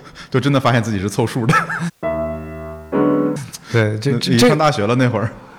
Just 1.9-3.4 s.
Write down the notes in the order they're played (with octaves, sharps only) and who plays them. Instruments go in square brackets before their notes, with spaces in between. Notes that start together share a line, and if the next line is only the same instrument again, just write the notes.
[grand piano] D#2 E5
D3 F#3 G#3 B3 C#4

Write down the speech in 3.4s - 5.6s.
对， 这这已上大学了那会儿。